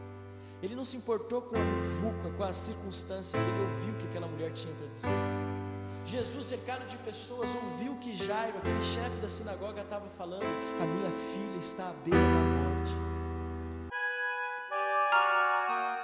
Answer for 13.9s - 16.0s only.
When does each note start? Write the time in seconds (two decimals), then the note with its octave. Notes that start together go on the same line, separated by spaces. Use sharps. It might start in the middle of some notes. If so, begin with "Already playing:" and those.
13.92 B4 G#5 B5
14.71 G4 D5 G#5
15.12 F#4 A#5 C#6 F6
15.69 A#3 G5 D#6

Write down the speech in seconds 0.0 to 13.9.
Ele não se importou com a muvuca, com as circunstâncias, ele ouviu o que aquela mulher tinha para dizer. Jesus, cercado de pessoas, ouviu que Jairo, aquele chefe da sinagoga, estava falando: A minha filha está à beira da morte.